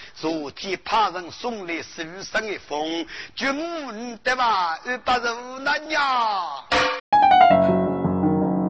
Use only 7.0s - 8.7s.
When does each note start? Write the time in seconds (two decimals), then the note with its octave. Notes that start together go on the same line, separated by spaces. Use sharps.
7.13 G#5
7.22 G5
7.31 F#5
7.41 F5
7.50 F#1 E5
7.69 F#3
7.87 F#1
8.04 F#2
8.23 D#3
8.41 F#1